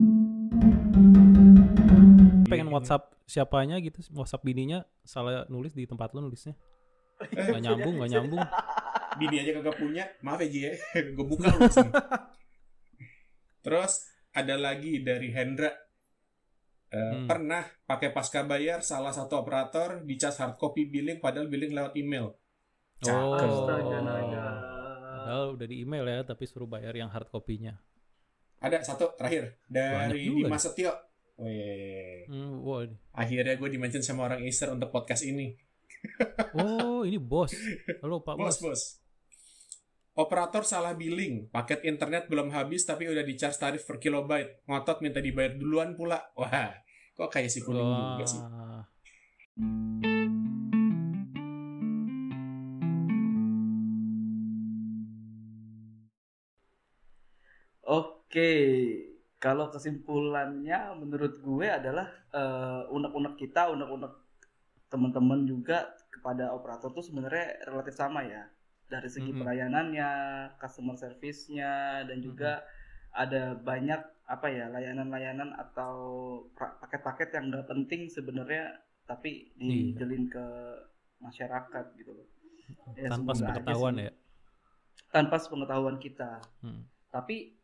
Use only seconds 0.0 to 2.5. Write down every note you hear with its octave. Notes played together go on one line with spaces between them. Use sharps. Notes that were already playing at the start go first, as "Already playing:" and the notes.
Already playing: A3
A#3
A3
G#3
G3
G3
G3
G#3
G#3
F#3
G3
F#3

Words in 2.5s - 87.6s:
pengen iya. WhatsApp siapanya gitu, WhatsApp bininya salah nulis di tempat lu nulisnya. Eh, Nggak nyambung, nggak nyambung. Bini aja kagak punya. Maaf ya Ji ya. gue buka lu. Terus ada lagi dari Hendra. Eh, Hmm. Pernah pakai pasca bayar salah satu operator dicas hard copy billing padahal billing lewat email. Oh. Cakep. Naga. Padahal udah di email ya, tapi suruh bayar yang hard copy-nya. Ada satu terakhir dari Dimas Setio. Weh. Hmm, wow. Akhirnya gue dimention sama orang Acer untuk podcast ini. Oh, ini bos. Halo Pak Bos, Bos. bos. Operator salah billing, paket internet belum habis tapi udah di charge tarif per kilobyte. Ngotot minta dibayar duluan pula. Wah, kok kayak si kuning juga sih. Wah. Oke, kalau kesimpulannya menurut gue adalah eh, unek-unek kita, unek-unek teman-teman juga kepada operator tuh sebenarnya relatif sama ya. Dari segi Mhm. pelayanannya, customer service-nya, dan juga ada banyak apa ya layanan-layanan atau paket-paket yang nggak penting sebenarnya, tapi Iya. dijelin ke masyarakat gitu loh. Ya, Tanpa sih. ya. Tanpa sepengetahuan kita. Hmm. Tapi